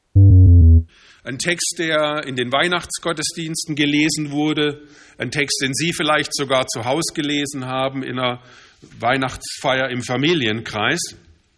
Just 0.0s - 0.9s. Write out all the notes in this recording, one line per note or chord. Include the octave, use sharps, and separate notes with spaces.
G2
F#2
F2
E2